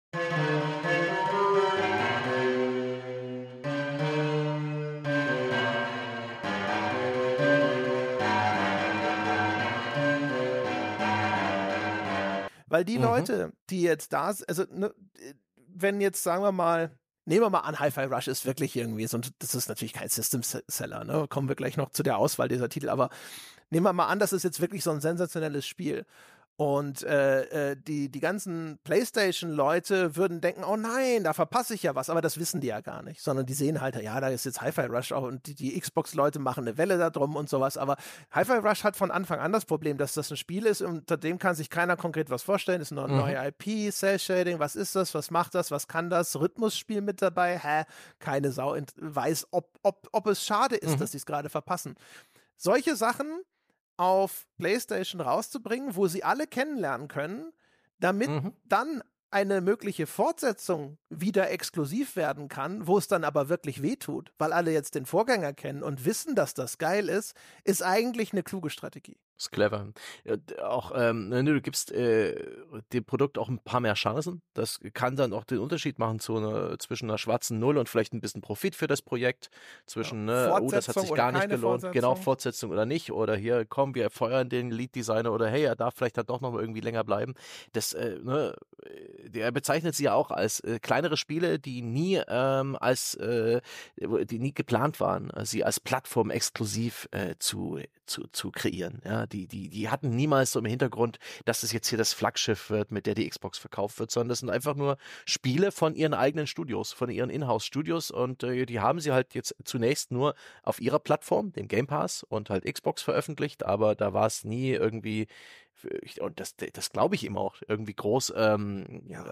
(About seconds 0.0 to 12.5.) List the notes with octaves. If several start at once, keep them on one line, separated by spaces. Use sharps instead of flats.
E3
E3
D3
D3
E3
F#3
F#3
G3
F#3
G2
A2
B2
C#3
D3
C#3
B2
A2
F#2
G2
B2
B2
C#3
B2
B2
G2
F#2
G2
G2
G2
A2
C#3
B2
G2
G2
F#2
G2
F#2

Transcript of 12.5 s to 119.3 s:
Weil die Mhm. Leute, die jetzt da sind, also ne, wenn jetzt, sagen wir mal, nehmen wir mal an, Hi-Fi Rush ist wirklich irgendwie so, das ist natürlich kein System-Seller, ne? Kommen wir gleich noch zu der Auswahl dieser Titel, aber nehmen wir mal an, das ist jetzt wirklich so ein sensationelles Spiel. Und äh, äh, die, die ganzen PlayStation-Leute würden denken, oh nein, da verpasse ich ja was, aber das wissen die ja gar nicht, sondern die sehen halt, ja, da ist jetzt Hi-Fi Rush auch und die, die Xbox-Leute machen eine Welle da drum und sowas, aber Hi-Fi Rush hat von Anfang an das Problem, dass das ein Spiel ist, unter dem kann sich keiner konkret was vorstellen, ist nur eine Mhm. neue IP, Cell-Shading, was ist das, was macht das, was kann das, Rhythmusspiel mit dabei, hä, keine Sau weiß, ob, ob, ob es schade ist, Mhm. dass sie es gerade verpassen. Solche Sachen auf PlayStation rauszubringen, wo sie alle kennenlernen können, damit Mhm. dann eine mögliche Fortsetzung wieder exklusiv werden kann, wo es dann aber wirklich wehtut, weil alle jetzt den Vorgänger kennen und wissen, dass das geil ist, ist eigentlich eine kluge Strategie. Ist clever. Auch, ähm, ne, du gibst äh, dem Produkt auch ein paar mehr Chancen. Das kann dann auch den Unterschied machen zu einer, zwischen einer schwarzen Null und vielleicht ein bisschen Profit für das Projekt. Zwischen, Ja, ne, oh, das hat sich gar nicht gelohnt. Genau, Fortsetzung oder nicht. Oder hier, komm, wir feuern den Lead-Designer oder hey, er darf vielleicht dann doch noch mal irgendwie länger bleiben. Das, äh, ne, äh, der bezeichnet sie ja auch als äh, kleinere Spiele, die nie ähm, als, äh, die nie geplant waren, äh, sie als Plattform exklusiv äh, zu, zu, zu kreieren. Ja, die, die, die hatten niemals so im Hintergrund, dass es jetzt hier das Flaggschiff wird, mit der die Xbox verkauft wird, sondern das sind einfach nur Spiele von ihren eigenen Studios, von ihren Inhouse-Studios und äh, die haben sie halt jetzt zunächst nur auf ihrer Plattform, dem Game Pass und halt Xbox veröffentlicht, aber da war es nie irgendwie und das, das glaube ich ihm auch irgendwie groß ähm, Ja.